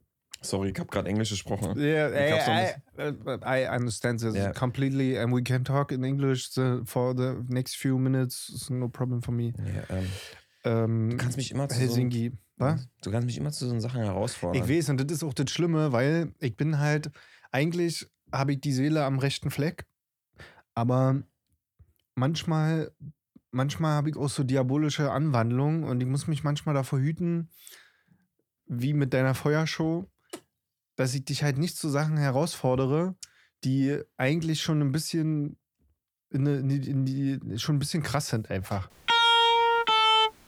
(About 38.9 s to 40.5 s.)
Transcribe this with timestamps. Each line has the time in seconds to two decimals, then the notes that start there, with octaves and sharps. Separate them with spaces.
39.10 A#4
39.88 A4